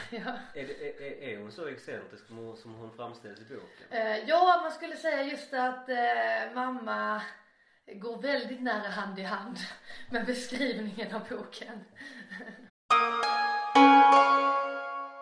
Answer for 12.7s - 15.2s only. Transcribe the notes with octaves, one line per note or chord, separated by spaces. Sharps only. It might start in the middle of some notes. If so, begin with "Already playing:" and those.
A#3 D#6
G#5
C#4 B4 G#5
C#5 F5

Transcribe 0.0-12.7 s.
Ja. Är, det, är, är hon så excentrisk som hon, som hon framställs i boken? Eh, ja, man skulle säga just att eh, mamma går väldigt nära hand i hand med beskrivningen av boken.